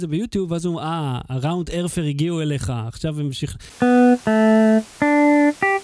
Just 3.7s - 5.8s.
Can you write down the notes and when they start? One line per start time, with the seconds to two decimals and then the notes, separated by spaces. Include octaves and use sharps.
3.82 B3
4.27 A3
5.02 D4
5.62 G4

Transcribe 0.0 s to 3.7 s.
זה ביוטיוב, ואז הוא אמר, אה, הראונד ארפר הגיעו אליך, עכשיו הם המשיך...